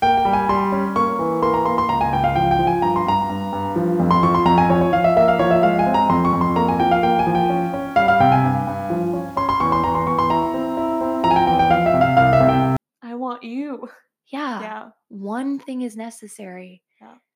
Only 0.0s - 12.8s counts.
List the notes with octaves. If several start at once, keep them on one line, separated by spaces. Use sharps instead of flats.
A#3 G5
G5
G3
G#5
G3 C6
C#4
A#3 C#6
E3
A#3 C6
A#5
A#3 C6
C6
C#2 A#5
G#5
C#2 G5
F5
F3 G5
G5
F3
G#5
G2 A#5
C6
G2 A#5
G2
G2
F3
F2
C6
F3 C#6
C6
F2 A#5
G#5
F3 C#5
C#5
F3 F5
E5
A#3 E5
F5
F3 C#5
E5
G#3 F5
G#5
C4
A#5
F2 C6
C#6
F2
C6
A#3 A#5
G#5
F3 G5
F5
A#3 G5
G#5
F3
G5
C#4
C#4
G3 F5
F5
C3 G5
G#5
G2
G2
F3
C#4
C#4 C6
C6
E2 C#6
C6
E2 A#5
C6
E2 C#6
C6
E4 A#5
C4
E4
C4
F3 A#5
G#5
G5
E2 G5
G5
F3 F5
E5
C3
F5
C2 F5
E5
C3
G5